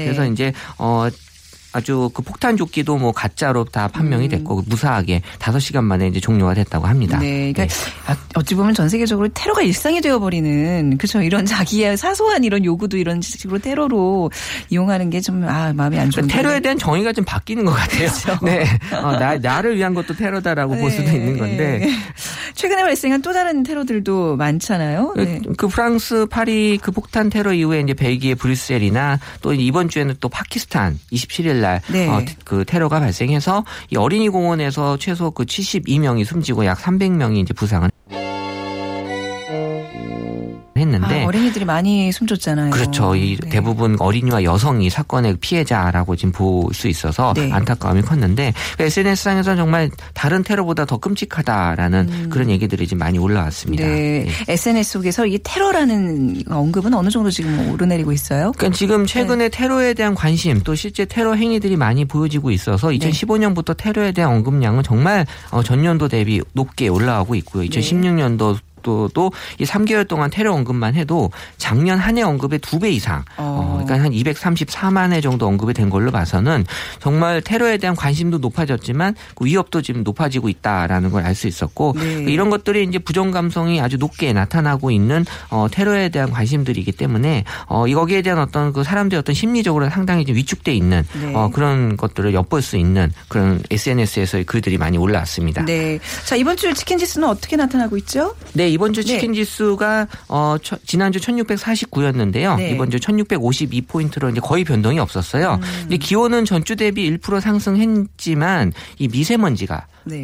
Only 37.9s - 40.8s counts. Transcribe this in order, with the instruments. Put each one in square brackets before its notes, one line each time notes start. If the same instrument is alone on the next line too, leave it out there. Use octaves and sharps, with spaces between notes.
[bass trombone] G2 [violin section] A4 C#5 F5
[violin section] B4 F#5 B6
[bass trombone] D#3 [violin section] F4
[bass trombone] A#1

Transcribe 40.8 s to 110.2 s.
했는데 아, 어린이들이 많이 숨졌잖아요. 그렇죠. 이 네. 대부분 어린이와 여성이 사건의 피해자라고 지금 볼 수 있어서 네. 안타까움이 컸는데 SNS상에서 정말 다른 테러보다 더 끔찍하다라는 그런 얘기들이 지금 많이 올라왔습니다. 음. 네. SNS 속에서 이 테러라는 언급은 어느 정도 지금 오르내리고 있어요? 그러니까 지금 최근에 네. 테러에 대한 관심 또 실제 테러 행위들이 많이 보여지고 있어서 네. 2015년부터 테러에 대한 언급량은 정말 어, 전년도 대비 높게 올라가고 있고요. 네. 2016년도 또도 이 3개월 동안 테러 언급만 해도 작년 한 해 언급의 두배 이상, 어. 어, 그러니까 한 234만 회 정도 언급이 된 걸로 봐서는 정말 테러에 대한 관심도 높아졌지만 그 위협도 지금 높아지고 있다라는 걸 알 수 있었고 네. 이런 것들이 이제 부정 감성이 아주 높게 나타나고 있는 어, 테러에 대한 관심들이기 때문에 어, 여기에 대한 어떤 그 사람들의 어떤 심리적으로 상당히 좀 위축돼 있는 네. 어, 그런 것들을 엿볼 수 있는 그런 SNS에서의 글들이 많이 올라왔습니다. 네. 자, 이번 주 치킨 지수는 어떻게 나타나고 있죠? 네, 이번 주 네. 치킨 지수가 어 처- 지난주 1649였는데요. 네. 이번 주 1652포인트로 이제 거의 변동이 없었어요. 음. 근데 기온은 전주 대비 1% 상승했지만 이 미세먼지가 네.